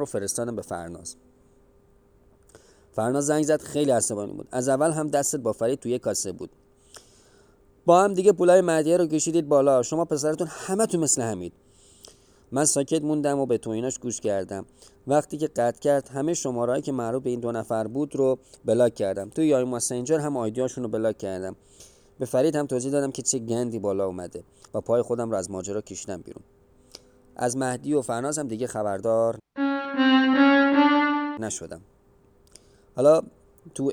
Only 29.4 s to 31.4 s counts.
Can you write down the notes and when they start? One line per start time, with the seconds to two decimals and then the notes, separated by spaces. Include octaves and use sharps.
29.57 C#4
29.96 C4
30.35 C#4
30.75 D4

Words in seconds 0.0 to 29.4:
رو فرستادم به فرناز. فرناز زنگ زد خیلی عصبانی بود. از اول هم دستت با فرید توی کاسه بود. با هم دیگه پولای مدیه رو کشیدید بالا. شما پسرتون همه تو مثل همید من ساکت موندم و به تویناش گوش کردم. وقتی که قطع کرد همه شمارهایی که معروف به این دو نفر بود رو بلاک کردم. توی یای ماسنجر هم آیدیاشون رو بلاک کردم. به فرید هم توضیح دادم که چه گندی بالا اومده و پای خودم رو از ماجرا کشیدم بیرون. از مهدی و فرناز هم دیگه خبردار